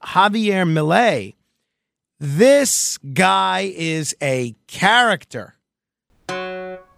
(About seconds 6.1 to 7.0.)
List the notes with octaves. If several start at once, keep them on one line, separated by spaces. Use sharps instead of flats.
F#3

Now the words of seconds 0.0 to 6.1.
Javier Milei. This guy is a character.